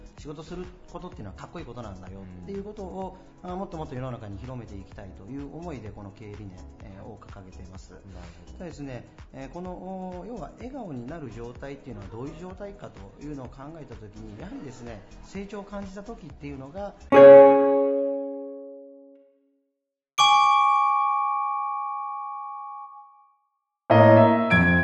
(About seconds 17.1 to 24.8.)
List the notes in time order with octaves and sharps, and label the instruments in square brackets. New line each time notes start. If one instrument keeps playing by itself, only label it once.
[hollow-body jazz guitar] C#4 G#4 C#5
[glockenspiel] G#5 C#6 D6 D7
[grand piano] A2 A#3 C#5 D#5 A#5
E5
F2 G#6 D7